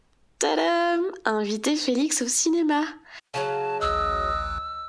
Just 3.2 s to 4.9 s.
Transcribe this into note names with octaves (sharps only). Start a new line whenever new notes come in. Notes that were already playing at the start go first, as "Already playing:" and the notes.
C#3 F3 F#3 A5
A1 D2 D#5 E6 F#6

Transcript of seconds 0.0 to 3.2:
Tadam Inviter Félix au cinéma.